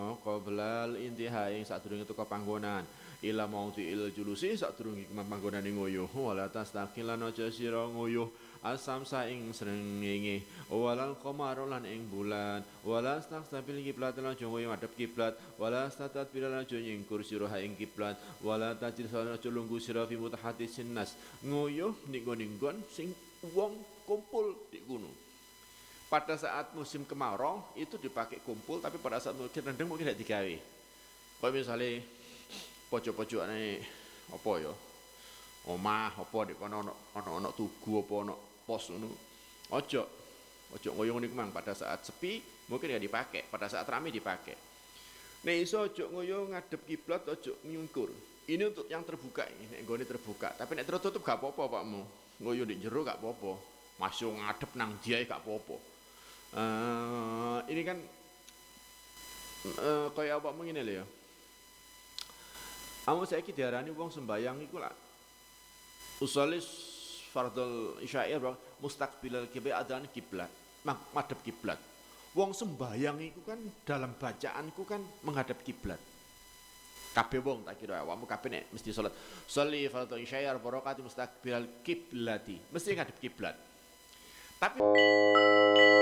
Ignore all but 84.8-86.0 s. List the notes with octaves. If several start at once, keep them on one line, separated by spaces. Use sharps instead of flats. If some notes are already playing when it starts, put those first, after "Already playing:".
Already playing: G#2
B6 F#7
E6
B6 F#7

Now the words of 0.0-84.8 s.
qabla intiha ing sadurunge teka panggonan. Ila mauti il julusi sadurunge panggonan ing nguyuh. Wala tastaqilan aja sira nguyuh. Asam sa ing srengenge. Walal qamar lan ing bulan. Wala staqsabil kiblat lan aja nguyuh madhep kiblat. Wala statat bil lan aja nyingkur sira ing kiblat. Wala tajil sira aja lungguh sira fi mutahati sinnas nguyuh ning nggon sing wong kumpul di gunung pada saat musim kemarau itu dipakai kumpul tapi pada saat musim rendeng mungkin tidak digawe. Kalau misalnya pojok-pojok ini apa ya? Omah apa di kono ono ono ono tugu apa ono pos ngono. Ojo ojo ngoyong nih mang pada saat sepi mungkin ya dipakai. Pada saat ramai dipakai. Nih iso ojo ngoyong ngadep kiblat ojo nyungkur. Ini untuk yang terbuka ini gue terbuka. Tapi nek tertutup gak apa-apa pakmu ngoyong di jero gak apa-apa. Masuk ngadep nang dia gak apa-apa uh, ini kan uh, kayak apa mungkin ya. Amo saya ki diarani wong sembayang iku lah. Usalis fardul isyair mustaqbilal kiblat adan kiblat madhep kiblat. Wong sembayang iku kan dalam bacaanku kan menghadap kiblat. Kabeh wong tak kira awakmu kabeh nek mesti salat. Sholli fardhu isyair barakati mustaqbilal kiblati. Mesti ngadep kiblat tapi